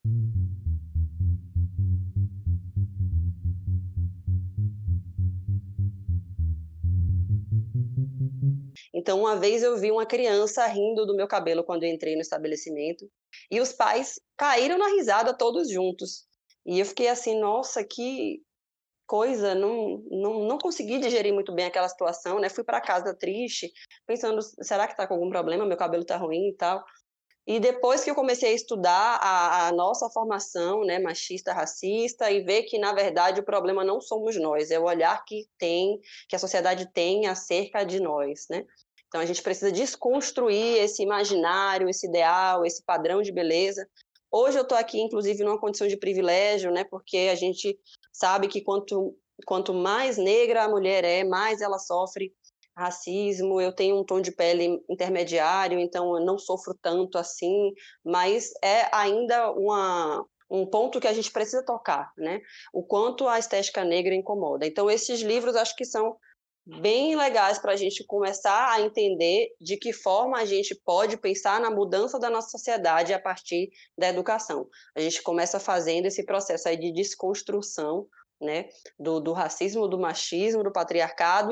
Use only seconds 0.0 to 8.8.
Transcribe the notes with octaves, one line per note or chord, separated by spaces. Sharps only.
A2
A#2
A2
F#2
E2
E2
F#2
F2
F2
G2
F#2
G2
F2
G2
F#2
E2
F2
F2
F#2
F2
F#2
G#2
F2
F#2
G2
G2
F2
E2
F2
F#2
F2
F#2
F2
G#2
A2
B2
C3
C3
C#3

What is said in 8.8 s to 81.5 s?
Então, uma vez eu vi uma criança rindo do meu cabelo quando eu entrei no estabelecimento, e os pais caíram na risada todos juntos. E eu fiquei assim, nossa, que coisa, não, não, não consegui digerir muito bem aquela situação, né? Fui para casa triste, pensando, será que tá com algum problema? Meu cabelo tá ruim e tal. E depois que eu comecei a estudar a, a, nossa formação, né, machista, racista, e ver que, na verdade, o problema não somos nós, é o olhar que tem, que a sociedade tem acerca de nós, né? Então, a gente precisa desconstruir esse imaginário, esse ideal, esse padrão de beleza. Hoje eu estou aqui, inclusive, numa condição de privilégio, né, porque a gente sabe que quanto, quanto mais negra a mulher é, mais ela sofre racismo, eu tenho um tom de pele intermediário, então eu não sofro tanto assim, mas é ainda uma, um ponto que a gente precisa tocar, né? O quanto a estética negra incomoda. Então, esses livros acho que são bem legais para a gente começar a entender de que forma a gente pode pensar na mudança da nossa sociedade a partir da educação. A gente começa fazendo esse processo aí de desconstrução né, do, do racismo, do machismo, do patriarcado.